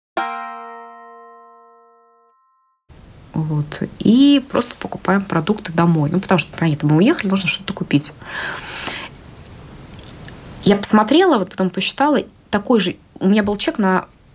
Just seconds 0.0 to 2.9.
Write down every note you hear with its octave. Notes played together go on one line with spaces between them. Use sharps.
A#3 A#4 G5 C6 E6 A#6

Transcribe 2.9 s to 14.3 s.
вот, и просто покупаем продукты домой. Ну, потому что, понятно, мы уехали, нужно что-то купить. Я посмотрела, вот потом посчитала, такой же, у меня был чек на